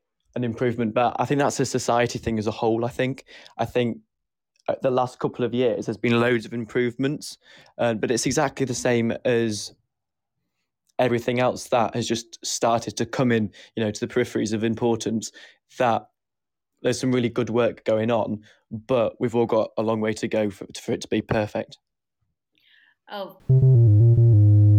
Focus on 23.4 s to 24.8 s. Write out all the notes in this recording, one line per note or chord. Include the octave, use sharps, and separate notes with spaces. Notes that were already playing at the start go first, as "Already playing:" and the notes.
C3
C3
A#2
G#2
A#2
A#2
G#2